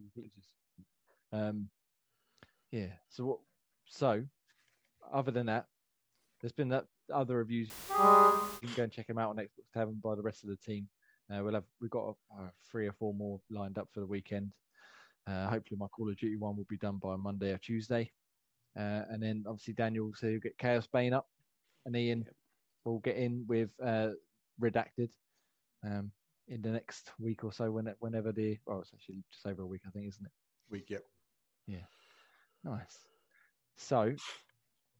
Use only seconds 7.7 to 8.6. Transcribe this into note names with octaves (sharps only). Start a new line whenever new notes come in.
G3 G#3 G4 G#4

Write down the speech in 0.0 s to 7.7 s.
glitches. Um, yeah. So what? So, other than that, there's been that other reviews.